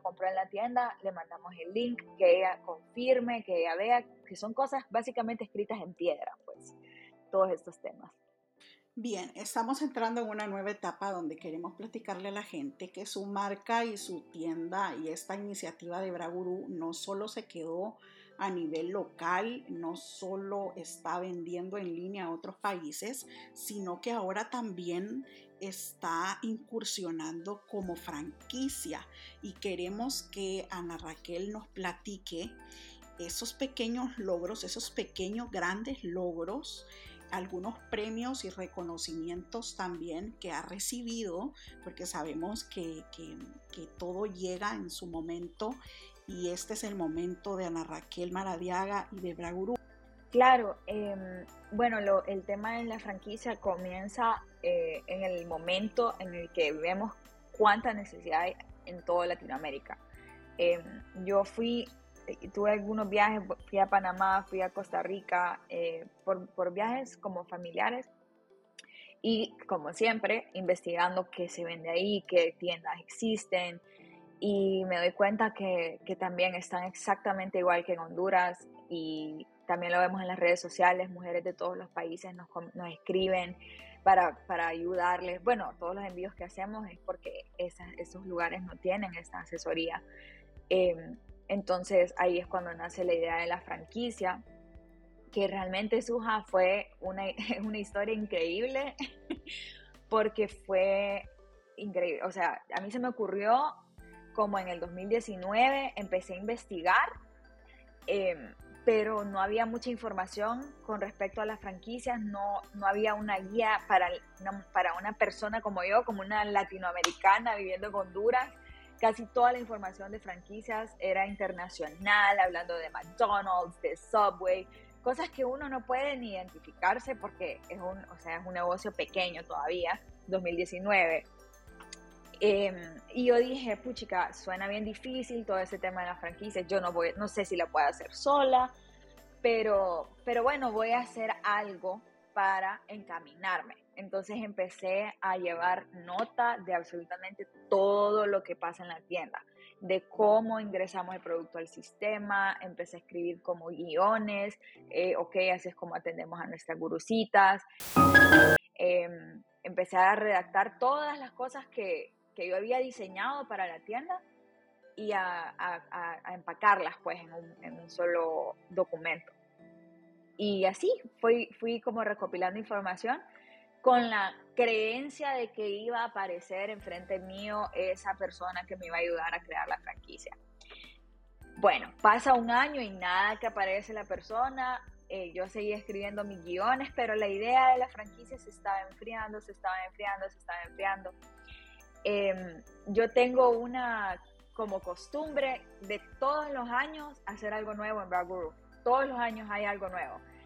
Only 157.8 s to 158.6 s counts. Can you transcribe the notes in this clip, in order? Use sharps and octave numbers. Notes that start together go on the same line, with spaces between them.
F#2 D#6
G#6
D#3 G6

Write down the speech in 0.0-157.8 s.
compró en la tienda, le mandamos el link, que ella confirme, que ella vea, que son cosas básicamente escritas en piedra, pues, todos estos temas. Bien, estamos entrando en una nueva etapa donde queremos platicarle a la gente que su marca y su tienda y esta iniciativa de Braguru no solo se quedó a nivel local, no solo está vendiendo en línea a otros países, sino que ahora también está incursionando como franquicia. Y queremos que Ana Raquel nos platique esos pequeños logros, esos pequeños grandes logros algunos premios y reconocimientos también que ha recibido, porque sabemos que, todo llega en su momento y este es el momento de Ana Raquel Maradiaga y de Braguru. Claro, em, bueno, el tema de la franquicia comienza eh, en el momento en el que vemos cuánta necesidad hay en toda Latinoamérica. Em, yo fui tuve algunos viajes, fui a Panamá, fui a Costa Rica, eh, por, por, viajes como familiares y como siempre, investigando qué se vende ahí, qué tiendas existen y me doy cuenta que, que también están exactamente igual que en Honduras y también lo vemos en las redes sociales, mujeres de todos los países nos, nos escriben para, para, ayudarles. Bueno, todos los envíos que hacemos es porque esas, esos lugares no tienen esa asesoría. Eh, entonces ahí es cuando nace la idea de la franquicia, que realmente Suja fue una, una historia increíble, porque fue increíble. O sea, a mí se me ocurrió como en el 2019, empecé a investigar, em, pero no había mucha información con respecto a las franquicias, no, no había una guía para para una persona como yo, como una latinoamericana viviendo en Honduras Casi toda la información de franquicias era internacional, hablando de McDonald's, de Subway, cosas que uno no puede ni identificarse porque es un, o sea, es un negocio pequeño todavía, 2019. Em, y yo dije, puchica, suena bien difícil todo ese tema de las franquicias, yo no, voy, no sé si la puedo hacer sola, pero, pero bueno, voy a hacer algo para encaminarme. Entonces empecé a llevar nota de absolutamente todo lo que pasa en la tienda, de cómo ingresamos el producto al sistema, empecé a escribir como guiones, eh, ok, así es como atendemos a nuestras gurucitas,